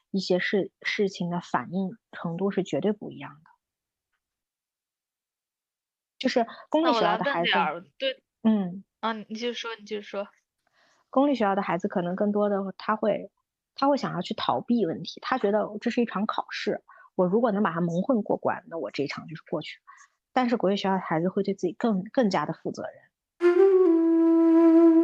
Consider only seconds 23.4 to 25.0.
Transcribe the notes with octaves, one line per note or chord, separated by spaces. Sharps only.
F4
G4
F#4
E4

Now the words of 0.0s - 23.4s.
一些事事情的反应程度是绝对不一样的。就是公立学校的孩子对嗯。啊，你继续说，你继续说。公立学校的孩子可能更多的他会，他会想要去逃避问题，他觉得这是一场考试，我如果能把它蒙混过关，那我这一场就是过去了。但是国际学校的孩子会对自己更更加的负责任。